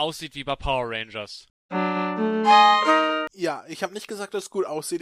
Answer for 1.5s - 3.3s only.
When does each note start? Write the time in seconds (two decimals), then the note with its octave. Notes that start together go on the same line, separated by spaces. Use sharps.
1.72 F#3 D4
2.17 A3
2.46 D#5 G#5 C6
2.86 D#4 A#4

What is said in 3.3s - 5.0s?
Ja, ich habe nicht gesagt, dass es gut aussieht.